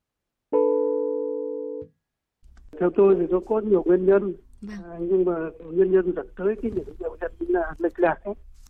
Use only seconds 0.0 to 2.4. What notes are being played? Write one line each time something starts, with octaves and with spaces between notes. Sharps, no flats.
D4 A4 B4